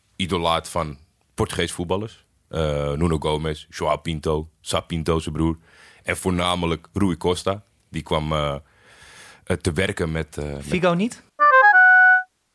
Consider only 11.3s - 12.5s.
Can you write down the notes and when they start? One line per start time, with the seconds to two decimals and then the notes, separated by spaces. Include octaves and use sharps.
11.40 D5
11.51 C5
11.62 G#5
11.73 F#5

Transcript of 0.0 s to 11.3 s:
idolaat van Portugees voetballers. Eh, Nuno Gomes, Joao Pinto, Sapinto zijn broer. En voornamelijk Rui Costa. Die kwam te werken met, eh, met- Figo niet?